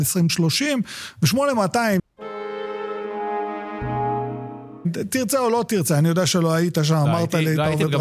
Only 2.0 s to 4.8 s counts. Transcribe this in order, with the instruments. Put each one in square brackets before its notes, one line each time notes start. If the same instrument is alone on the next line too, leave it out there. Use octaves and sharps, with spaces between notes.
[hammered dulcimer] D#3 [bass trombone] G#3 [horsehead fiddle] A4 C5
[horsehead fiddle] A3 D#4 [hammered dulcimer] G#4 B4 F5
[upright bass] B2 [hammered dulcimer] A#3 C#4 G#4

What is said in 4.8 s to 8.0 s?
תרצה או לא תרצה, אני יודע שלא היית שם, לא אמרת לי, לא הייתי גם